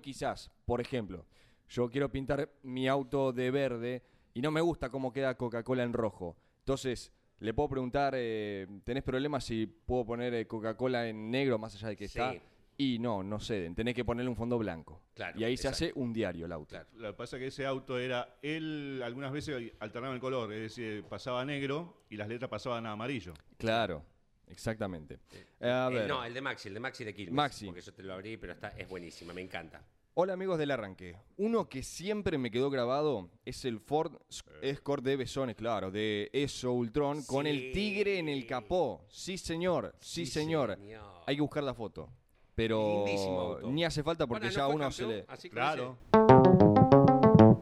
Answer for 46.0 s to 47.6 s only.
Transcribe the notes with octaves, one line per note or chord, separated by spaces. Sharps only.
A3
C3
F#3
G#2
C4
C#3
C4
A3
A2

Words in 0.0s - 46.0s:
quizás, por ejemplo, yo quiero pintar mi auto de verde y no me gusta cómo queda Coca-Cola en rojo. Entonces, le puedo preguntar, eh, ¿tenés problemas si puedo poner eh, Coca-Cola en negro más allá de que Sí. está? Y no, no ceden. Tenés que ponerle un fondo blanco. Claro, y ahí exacto. se hace un diario el auto. Claro. Lo que pasa es que ese auto era, él algunas veces alternaba el color, es decir, pasaba a negro y las letras pasaban a amarillo. Claro, exactamente. Eh, a Eh, ver. no, el de Maxi, el de Maxi de Quilmes. Maxi. Porque yo te lo abrí, pero está, es buenísima, me encanta. Hola amigos del arranque. Uno que siempre me quedó grabado es el Ford Escort de Besones, claro, de Eso Ultron, con el tigre en el capó. Sí, señor, sí, Sí, señor. señor. Hay que buscar la foto. Pero auto. ni hace falta porque Ahora, ¿no ya uno se le... Así con Claro,